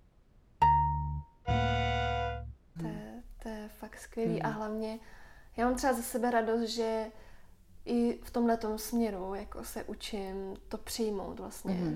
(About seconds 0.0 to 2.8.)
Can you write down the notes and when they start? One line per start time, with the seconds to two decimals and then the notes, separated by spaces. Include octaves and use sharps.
0.62 D2 A#5
1.48 C#2 A2 A#3 B4 F5 F#5